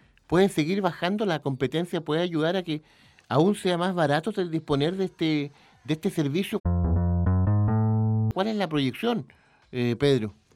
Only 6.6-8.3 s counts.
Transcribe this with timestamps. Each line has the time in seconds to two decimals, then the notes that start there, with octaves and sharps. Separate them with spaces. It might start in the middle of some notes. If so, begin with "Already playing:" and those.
6.65 F2
6.84 E2
6.96 F2
7.26 F#2
7.47 G#2
7.68 A2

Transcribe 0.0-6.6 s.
pueden seguir bajando, la competencia puede ayudar a que aún sea más barato el disponer de este, de este servicio.